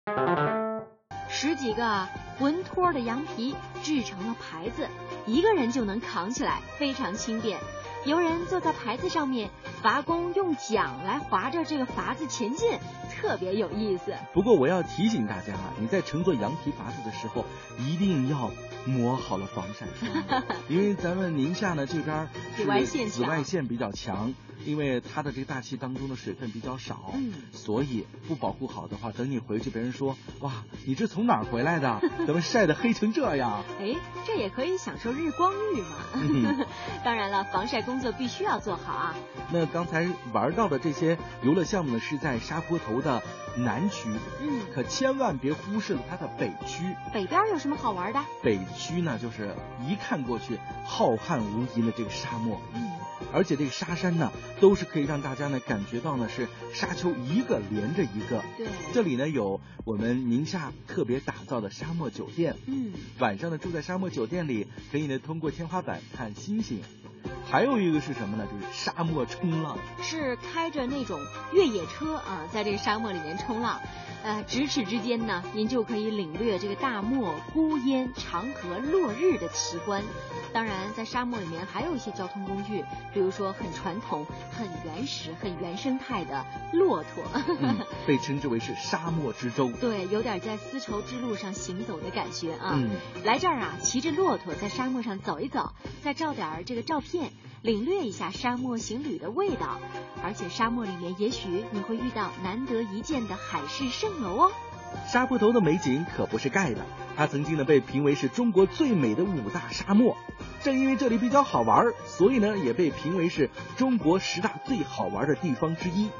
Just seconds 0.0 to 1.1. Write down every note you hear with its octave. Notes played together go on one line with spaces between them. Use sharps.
G#3
C3
F3
D3
A3